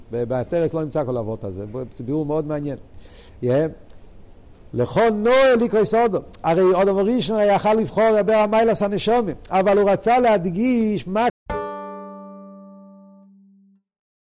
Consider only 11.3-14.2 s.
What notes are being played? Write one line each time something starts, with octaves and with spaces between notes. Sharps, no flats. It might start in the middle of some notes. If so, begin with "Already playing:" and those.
G3 D4 G#4 B4